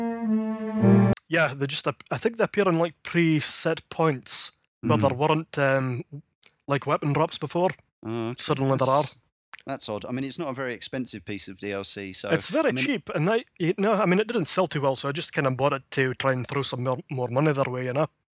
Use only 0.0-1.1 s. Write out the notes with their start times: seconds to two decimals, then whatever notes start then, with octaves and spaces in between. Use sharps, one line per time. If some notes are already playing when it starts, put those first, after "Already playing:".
Already playing: A#3
0.28 A3
0.78 A#2 G3